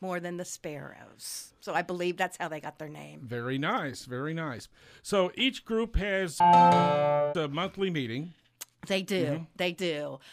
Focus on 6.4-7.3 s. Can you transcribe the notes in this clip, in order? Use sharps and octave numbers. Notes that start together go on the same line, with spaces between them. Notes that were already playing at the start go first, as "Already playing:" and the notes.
Already playing: F3
C4
D3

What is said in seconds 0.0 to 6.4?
more than the sparrows. So I believe that's how they got their name. Very nice, very nice. So each group has